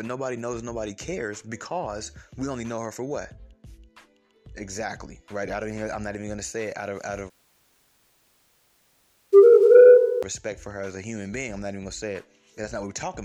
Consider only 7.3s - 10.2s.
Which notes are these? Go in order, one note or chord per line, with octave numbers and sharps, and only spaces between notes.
G4
A#4
G#4
A#4
B4